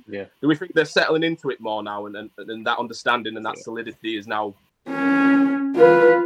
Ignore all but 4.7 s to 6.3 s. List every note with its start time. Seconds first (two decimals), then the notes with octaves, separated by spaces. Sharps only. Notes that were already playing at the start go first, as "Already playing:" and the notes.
4.90 C#4
5.75 F4 B4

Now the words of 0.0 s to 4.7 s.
Yeah. Do we think they're settling into it more now and, and, and that understanding and that yeah. solidity is now